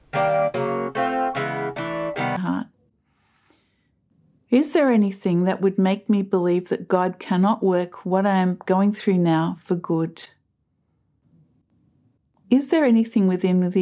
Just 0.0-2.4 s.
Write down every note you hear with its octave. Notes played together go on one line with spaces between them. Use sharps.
D#3 G3 A#3 D4
C#3 F#3 A#3
A3 C4 F4
C#3 E3 G#3 B3
E3 A3 D4
C3 D#3 G3 B3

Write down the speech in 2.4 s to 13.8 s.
heart? Is there anything that would make me believe that God cannot work what I am going through now for good? Is there anything within